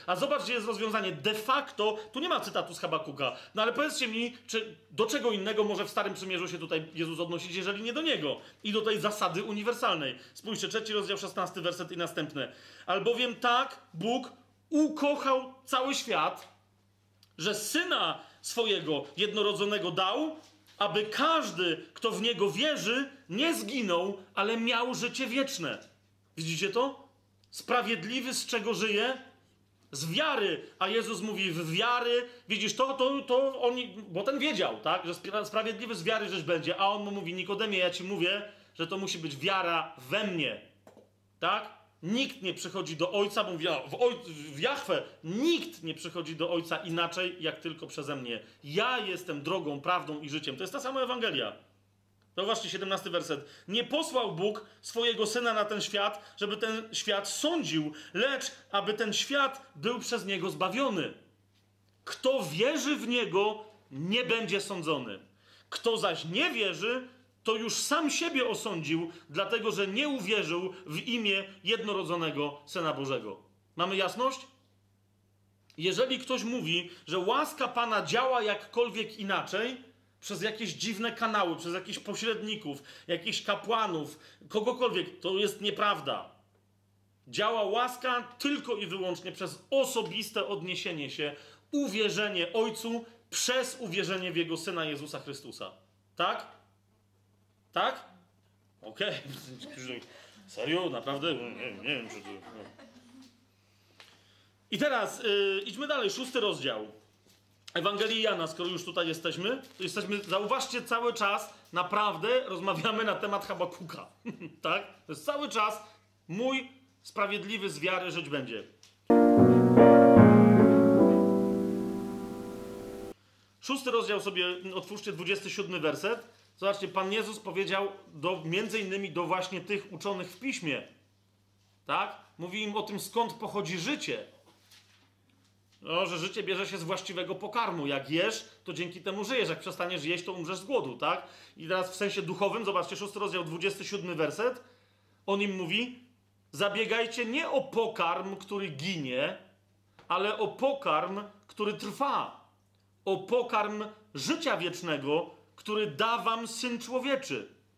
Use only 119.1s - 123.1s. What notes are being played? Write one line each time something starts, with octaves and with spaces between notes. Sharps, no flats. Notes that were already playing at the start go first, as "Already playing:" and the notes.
Already playing: A#3 D4 F4 A#4
B2 F#3 A#3
A#3 C#4 F4 A#4 D5
A#2 F3 G#3
F#3 A3 C#4
G3 B3 E4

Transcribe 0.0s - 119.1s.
A zobacz, gdzie jest rozwiązanie. De facto, tu nie ma cytatu z Habakuka. No ale powiedzcie mi, czy do czego innego może w Starym Przymierzu się tutaj Jezus odnosić, jeżeli nie do Niego. I do tej zasady uniwersalnej. Spójrzcie, trzeci rozdział, szesnasty werset i następny. Albowiem tak Bóg ukochał cały świat, że Syna swojego jednorodzonego dał, aby każdy, kto w niego wierzy, nie zginął, ale miał życie wieczne. Widzicie to? Sprawiedliwy z czego żyje? Z wiary. A Jezus mówi w wiary. Widzisz to, to, to oni, bo ten wiedział, tak? Że sprawiedliwy z wiary rzecz będzie. A on mu mówi, Nikodemie, ja ci mówię, że to musi być wiara we mnie. Tak? Nikt nie przychodzi do Ojca, bo w, oj, w Jachwę nikt nie przychodzi do Ojca inaczej, jak tylko przeze mnie. Ja jestem drogą, prawdą i życiem. To jest ta sama Ewangelia. Zobaczcie, 17 werset. Nie posłał Bóg swojego Syna na ten świat, żeby ten świat sądził, lecz aby ten świat był przez Niego zbawiony. Kto wierzy w Niego, nie będzie sądzony. Kto zaś nie wierzy, to już sam siebie osądził, dlatego że nie uwierzył w imię jednorodzonego Syna Bożego. Mamy jasność? Jeżeli ktoś mówi, że łaska Pana działa jakkolwiek inaczej, przez jakieś dziwne kanały, przez jakichś pośredników, jakichś kapłanów, kogokolwiek, to jest nieprawda. Działa łaska tylko i wyłącznie przez osobiste odniesienie się, uwierzenie Ojcu przez uwierzenie w Jego Syna Jezusa Chrystusa. Tak? Tak? Okej. Okay. Serio? Naprawdę? Nie, nie wiem, czy to... No. I teraz yy, idźmy dalej. Szósty rozdział. Ewangelii Jana, skoro już tutaj jesteśmy, to jesteśmy, zauważcie, cały czas naprawdę rozmawiamy na temat Habakuka. tak? To jest cały czas mój sprawiedliwy z wiary żyć będzie.